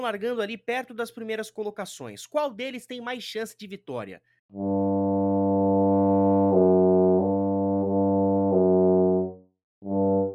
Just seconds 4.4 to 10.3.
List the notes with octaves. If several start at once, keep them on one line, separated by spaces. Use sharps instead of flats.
G2
F#2
G2
G2
F#2
G2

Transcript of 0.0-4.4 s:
largando ali perto das primeiras colocações. Qual deles tem mais chance de vitória?